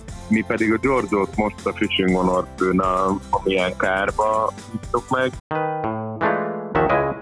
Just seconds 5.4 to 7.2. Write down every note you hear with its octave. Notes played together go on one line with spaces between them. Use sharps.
D#3 B4
A2
E3 G#3 A3 D4 F4
A#1 D#2 D#3 F#4 E5
C#2 C#3 G#3 E4 D#5 G#5